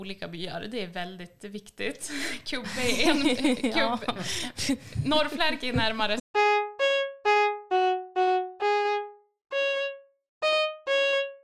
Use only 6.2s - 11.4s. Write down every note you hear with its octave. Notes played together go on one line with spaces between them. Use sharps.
G#4
C#5
G#4
F#4
F#4
G#4
C#5
D#5
C#5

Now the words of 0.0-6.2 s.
olika byar, det är väldigt viktigt. Kubbe är en... Ja. Kubbe. Norrflärke är närmare